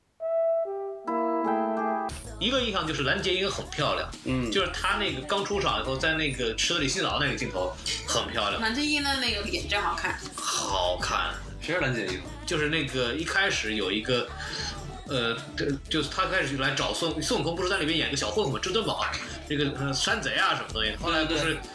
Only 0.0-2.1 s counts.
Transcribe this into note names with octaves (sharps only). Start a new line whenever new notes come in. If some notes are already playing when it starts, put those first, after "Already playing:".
E5
G4
A#3 E4
A3 G#4 E5 G5
G4 G#4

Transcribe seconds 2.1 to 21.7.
一个印象就是蓝洁瑛很漂亮，嗯，就是她那个刚出场以后，在那个池子里洗澡那个镜头很漂亮。蓝洁瑛的那个脸真好看，好看。谁是蓝洁瑛？就是那个一开始有一个。呃，这就是他开始来找孙孙悟空，不是在里面演个小混混至尊宝，这个山贼啊什么东西。后来不是